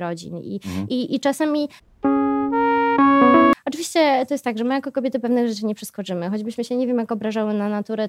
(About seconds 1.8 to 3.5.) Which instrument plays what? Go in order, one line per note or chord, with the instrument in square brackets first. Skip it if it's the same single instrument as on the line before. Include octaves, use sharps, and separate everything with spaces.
[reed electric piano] C#4 [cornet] G#4
[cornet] A#4
[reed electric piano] C#4 [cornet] C#5
[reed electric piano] B3
E4